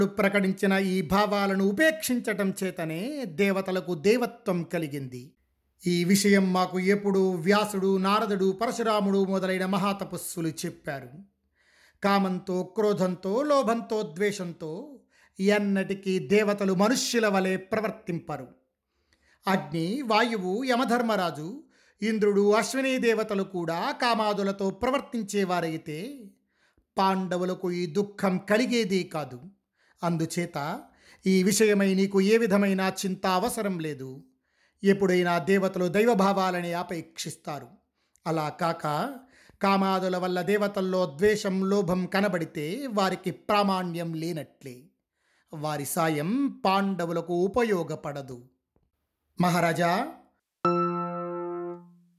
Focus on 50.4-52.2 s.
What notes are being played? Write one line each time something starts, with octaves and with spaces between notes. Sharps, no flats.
F3 E6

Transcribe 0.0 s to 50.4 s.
ప్రకటించిన ఈ భావాలను ఉపేక్షించటం చేతనే దేవతలకు దేవత్వం కలిగింది. ఈ విషయం మాకు ఎప్పుడు వ్యాసుడు నారదుడు పరశురాముడు మొదలైన మహాతపస్సులు చెప్పారు. కామంతో క్రోధంతో లోభంతో ద్వేషంతో ఎన్నటికీ దేవతలు మనుష్యుల వలె ప్రవర్తింపరు. అగ్ని వాయువు యమధర్మరాజు ఇంద్రుడు అశ్విని దేవతలు కూడా కామాదులతో ప్రవర్తించేవారైతే పాండవులకు ఈ దుఃఖం కలిగేదే కాదు. అందుచేత ఈ విషయమై నీకు ఏ విధమైన చింత అవసరం లేదు. ఎప్పుడైనా దేవతలు దైవభావాలని ఆపేక్షిస్తారు అలా కాక కామాదుల వల్ల దేవతల్లో ద్వేషం లోభం కనబడితే వారికి ప్రామాణ్యం లేనట్లే. వారి సాయం పాండవులకు ఉపయోగపడదు. మహారాజా